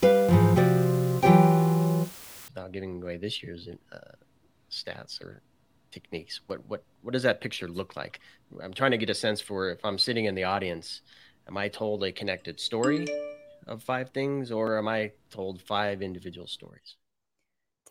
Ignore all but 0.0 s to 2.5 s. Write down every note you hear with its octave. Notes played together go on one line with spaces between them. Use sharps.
G3 B4 F5
G#2 E3 F3
C3 F3 F#4 D5
E3 F#3 F4 G4 C#5 G5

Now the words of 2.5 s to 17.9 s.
without giving away this year's uh, stats or techniques, what what what does that picture look like? I'm trying to get a sense for if I'm sitting in the audience, am I told a connected story of five things, or am I told five individual stories? It's